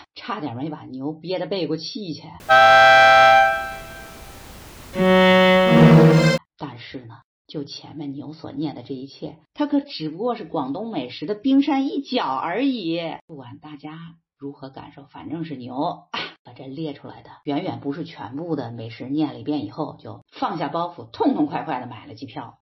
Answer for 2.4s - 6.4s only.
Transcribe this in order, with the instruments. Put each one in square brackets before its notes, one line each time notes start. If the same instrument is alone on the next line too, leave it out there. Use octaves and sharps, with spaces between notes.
[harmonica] E5 G5
[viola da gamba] F#3
[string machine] D#3 E3 A#3
C5 C6